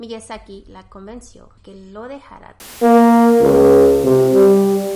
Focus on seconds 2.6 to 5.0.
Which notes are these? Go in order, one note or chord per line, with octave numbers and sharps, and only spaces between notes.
A#3
C#2
C3
G3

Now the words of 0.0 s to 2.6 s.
Miyazaki la convenció que lo dejara